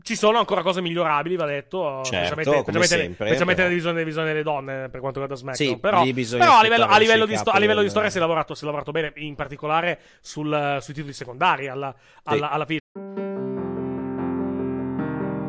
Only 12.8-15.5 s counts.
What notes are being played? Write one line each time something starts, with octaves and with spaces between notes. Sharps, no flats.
G3
G3
C3
F2
C3
C3
F2
G3
C3
C3
D#3
G3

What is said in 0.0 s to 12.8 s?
ci sono ancora cose migliorabili, va detto. Certo, specialmente, come specialmente- sempre, specialmente però. nella divisione, delle donne per quanto riguarda SmackDown. Sì, però, però a livello, a livello sto- a livello di storia si è lavorato, si è lavorato bene, in particolare sul- sui titoli secondari alla, alla, alla fine.